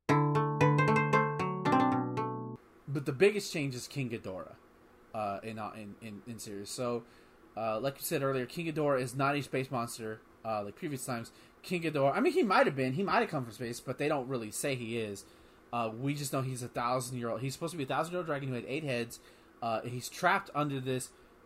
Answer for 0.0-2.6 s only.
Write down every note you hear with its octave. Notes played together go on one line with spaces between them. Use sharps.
D3 E4
A3
D3 B4
C5
A3
C5
A3 C5
F#3
B2 D4
C4
D4
B2
A3